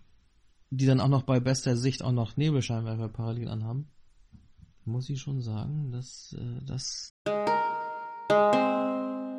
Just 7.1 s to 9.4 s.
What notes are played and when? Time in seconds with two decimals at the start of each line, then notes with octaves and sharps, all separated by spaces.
7.26 G#3
7.47 A#4
8.30 G#3
8.53 C4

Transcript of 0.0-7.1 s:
die dann auch noch bei bester Sicht auch noch Nebelscheinwerfer parallel anhaben muss ich schon sagen, dass äh, das